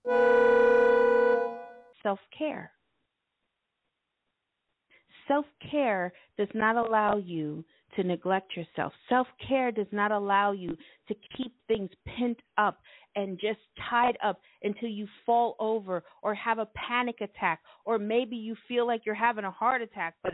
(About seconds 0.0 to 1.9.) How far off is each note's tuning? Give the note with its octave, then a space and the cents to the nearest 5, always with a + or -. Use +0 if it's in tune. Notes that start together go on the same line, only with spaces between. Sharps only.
A#3 +0 C#4 -40 B4 +0